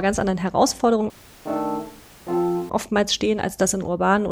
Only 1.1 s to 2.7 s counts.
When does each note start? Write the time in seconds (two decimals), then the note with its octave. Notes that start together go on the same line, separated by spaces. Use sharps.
1.45 D#3 A3 D4 A4
2.27 F3 C4 F4 A4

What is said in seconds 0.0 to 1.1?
ganz anderen Herausforderungen